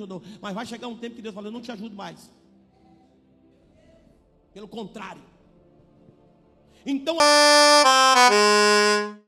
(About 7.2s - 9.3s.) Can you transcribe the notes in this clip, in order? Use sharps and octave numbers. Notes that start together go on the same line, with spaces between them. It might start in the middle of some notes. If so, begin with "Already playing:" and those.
Already playing: D4
C4
B3
G#3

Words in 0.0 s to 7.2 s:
ajudou. Mas vai chegar um tempo que Deus fala, eu não te ajudo mais. Pelo contrário. Então